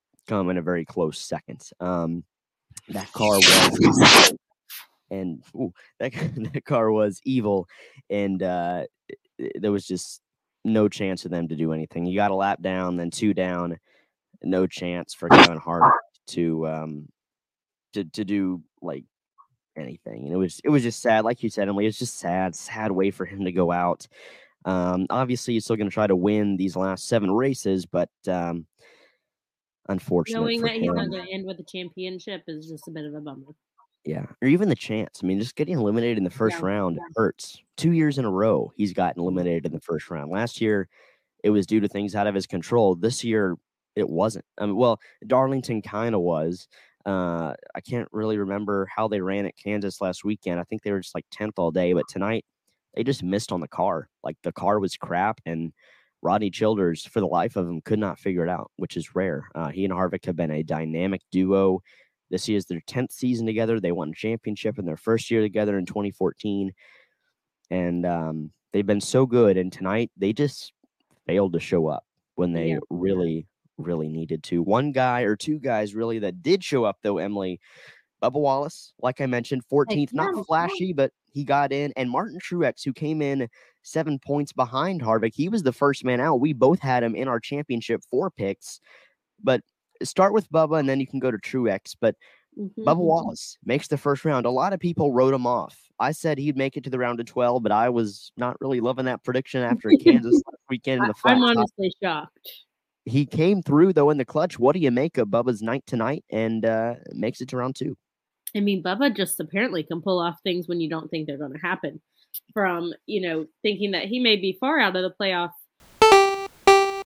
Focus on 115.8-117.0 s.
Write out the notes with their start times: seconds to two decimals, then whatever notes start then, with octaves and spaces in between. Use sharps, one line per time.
116.02 A4
116.12 G4
116.68 G4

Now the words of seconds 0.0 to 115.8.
come in a very close second. Um, that car was and ooh, that that car was evil, and uh, there was just no chance for them to do anything. You got a lap down, then two down, no chance for Kevin Hart to um to to do like anything. And it was it was just sad, like you said, Emily. It's just sad, sad way for him to go out. Um, obviously, he's still going to try to win these last seven races, but um, unfortunate. Knowing that he's not going to end with a championship is just a bit of a bummer. Yeah, or even the chance. I mean, just getting eliminated in the first yeah. round hurts. Two years in a row, he's gotten mm-hmm. eliminated in the first round. Last year, it was due to things out of his control. This year, it wasn't. I mean, well, Darlington kind of was. Uh, I can't really remember how they ran at Kansas last weekend. I think they were just like 10th all day, but tonight they just missed on the car. Like the car was crap and Rodney Childers, for the life of him, could not figure it out, which is rare. Uh, he and Harvick have been a dynamic duo. This is their 10th season together. They won a championship in their first year together in 2014. And um, they've been so good. And tonight, they just failed to show up when they yeah. really, really needed to. One guy or two guys, really, that did show up, though, Emily. Bubba Wallace, like I mentioned, 14th, not flashy, but he got in. And Martin Truex, who came in seven points behind Harvick. He was the first man out. We both had him in our championship four picks. But start with Bubba and then you can go to Truex. But mm-hmm. Bubba Wallace makes the first round. A lot of people wrote him off. I said he'd make it to the round of 12, but I was not really loving that prediction after Kansas weekend in the flat. I'm honestly shocked. He came through though in the clutch. What do you make of Bubba's night tonight and uh, makes it to round two? I mean, Bubba just apparently can pull off things when you don't think they're going to happen from you know thinking that he may be far out of the playoff